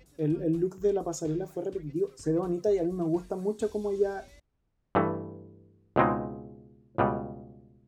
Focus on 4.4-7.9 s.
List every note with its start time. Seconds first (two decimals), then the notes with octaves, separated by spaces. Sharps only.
4.95 G2 E3 A3
5.96 C#2 B2 G#3 C4 D#4
6.98 C#2 B2 G3